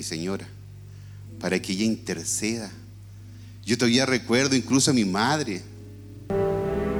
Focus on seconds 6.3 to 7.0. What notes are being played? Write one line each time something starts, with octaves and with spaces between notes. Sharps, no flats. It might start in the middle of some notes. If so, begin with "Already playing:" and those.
Already playing: A1 G#2 E3 G3 A3
C#2 C3 E3 G#3